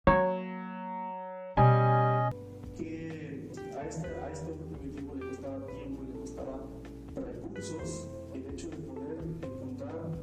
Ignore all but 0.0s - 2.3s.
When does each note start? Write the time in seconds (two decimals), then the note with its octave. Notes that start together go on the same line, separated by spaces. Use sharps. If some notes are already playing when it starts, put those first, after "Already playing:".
0.07 F#3 A#3 C#5
1.57 B2 G3 C#4 D#5 G#5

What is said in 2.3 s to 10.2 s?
que a este, a este primitivo le costaba tiempo, le costaba recursos el hecho de poder encontrar